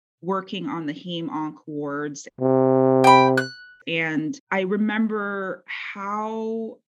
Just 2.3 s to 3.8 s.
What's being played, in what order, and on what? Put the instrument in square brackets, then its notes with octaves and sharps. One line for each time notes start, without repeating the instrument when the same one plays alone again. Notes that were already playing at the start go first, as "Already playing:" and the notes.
[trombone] C3
[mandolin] G5 B5
F#6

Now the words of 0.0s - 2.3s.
working on the heme onc wards.